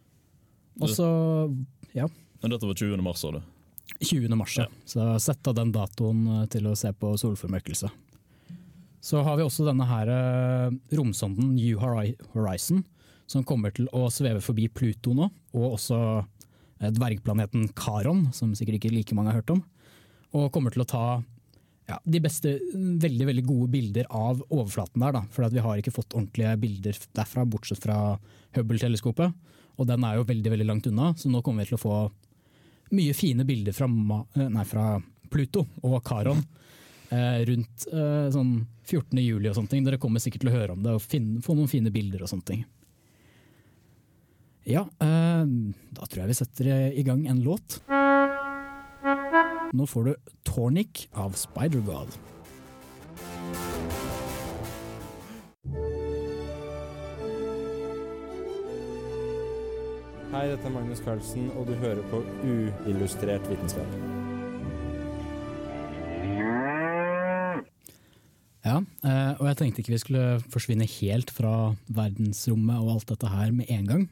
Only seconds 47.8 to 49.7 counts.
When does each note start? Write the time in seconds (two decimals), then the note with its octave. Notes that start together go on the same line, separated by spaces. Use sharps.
47.90 C#4
49.04 C#4
49.33 E4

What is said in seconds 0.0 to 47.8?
Og så ja, Men Dette var 20. mars, sa du? 20. mars. Ja. Så sett av den datoen eh, til å se på solformørkelse. Så har vi også denne her eh, romsonden New Horizon, som kommer til å sveve forbi Pluto nå, og også eh, dvergplaneten Karon, som sikkert ikke like mange har hørt om. Og kommer til å ta ja, de beste, veldig veldig gode bilder av overflaten der. For vi har ikke fått ordentlige bilder derfra, bortsett fra Hubble-teleskopet. Og den er jo veldig veldig langt unna, så nå kommer vi til å få mye fine bilder fra, eh, nei, fra Pluto og Karon rundt eh, sånn 14. juli og sånne ting. Dere kommer sikkert til å høre om det og finne, få noen fine bilder og sånne ting. Ja, eh, da tror jeg vi setter i gang en låt.